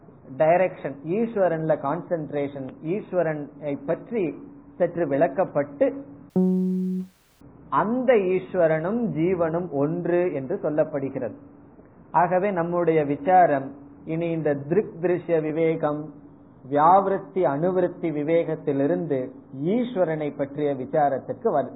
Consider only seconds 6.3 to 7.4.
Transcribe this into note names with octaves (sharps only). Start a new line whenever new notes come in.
F#3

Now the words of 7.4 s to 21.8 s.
அந்த ஈஸ்வரனும் ஜீவனும் ஒன்று என்று சொல்லப்படுகிறது. ஆகவே நம்முடைய விசாரம் இனி இந்த திருக் திருஷ்ய விவேகம் வியாவிருத்தி அணுவிருத்தி விவேகத்திலிருந்து ஈஸ்வரனை பற்றிய விசாரத்துக்கு